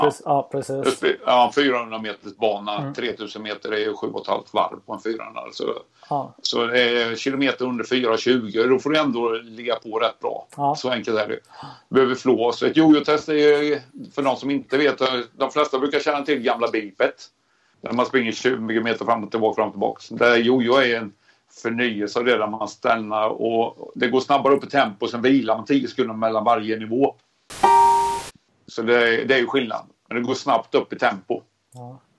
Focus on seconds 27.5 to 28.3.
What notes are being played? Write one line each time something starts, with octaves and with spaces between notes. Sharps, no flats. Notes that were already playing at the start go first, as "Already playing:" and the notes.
G4 A#5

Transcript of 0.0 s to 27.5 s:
Precis. Ja, precis. Ja, 400 meters bana, mm. 3000 meter är 7,5 varv på en 400. Så, ja. så är kilometer under 4,20 då får du ändå ligga på rätt bra. Ja. Så enkelt är det. Du behöver flå. Så ett jojo-test är för de som inte vet, de flesta brukar känna till gamla bipet. Där man springer 20 meter fram och tillbaka, fram och tillbaka. Där jojo är en förnyelse av det där man stannar och det går snabbare upp i tempo. Sen vilar man 10 sekunder mellan varje nivå.